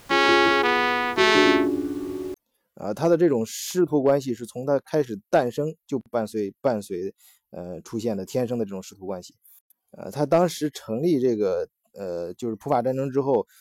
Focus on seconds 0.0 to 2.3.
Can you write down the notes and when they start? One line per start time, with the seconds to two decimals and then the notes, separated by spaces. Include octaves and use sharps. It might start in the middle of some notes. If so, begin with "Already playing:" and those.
0.10 C#4 F4 G#4
0.28 F4 G#4
0.46 F4 G#4
0.63 B3
1.17 A3 F#4
1.26 G#4
1.35 D4 F#4
1.44 C#4 F4